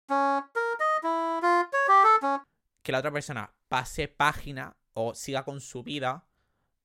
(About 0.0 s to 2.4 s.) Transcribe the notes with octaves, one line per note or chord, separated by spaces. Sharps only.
C#4
A#4
D#5
E4
F4
C#5
G4
A4
C#4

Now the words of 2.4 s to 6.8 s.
que la otra persona pase página o siga con su vida